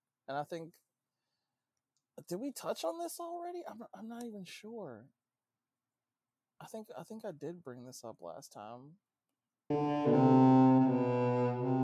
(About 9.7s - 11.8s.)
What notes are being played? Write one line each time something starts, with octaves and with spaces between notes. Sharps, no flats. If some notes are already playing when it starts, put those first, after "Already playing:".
Already playing: D3
B2
C3
C3
B2
C3